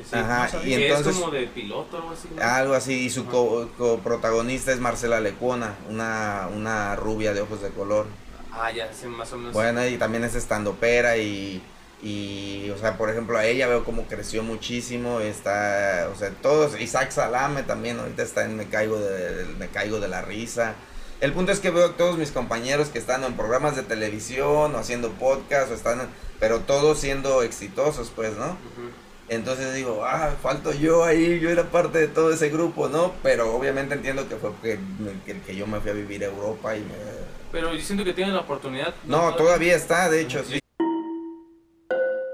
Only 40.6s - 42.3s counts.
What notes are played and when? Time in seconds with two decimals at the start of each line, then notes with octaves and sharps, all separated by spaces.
40.80 E4
41.91 C5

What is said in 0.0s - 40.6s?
Sí. Ajá, no y Que entonces... es como de piloto o algo así. ¿no? Algo así, y su co- coprotagonista es Marcela Lecuona, una, una rubia de ojos de color. Ah, ya, sí, más o menos. Bueno, y también es estandopera y, y, o sea, por ejemplo, a ella veo como creció muchísimo, está, o sea, todos, Isaac Salame también ahorita está en Me Caigo de, me caigo de la risa. El punto es que veo a todos mis compañeros que están en programas de televisión o haciendo podcast, o están, pero todos siendo exitosos, pues, ¿no? Ujú. Entonces digo, ah, falto yo ahí, yo era parte de todo ese grupo, ¿no? Pero obviamente entiendo que fue porque que, que yo me fui a vivir a Europa y me... Pero yo siento que tienen la oportunidad. No, todavía está, de hecho, Yo sí.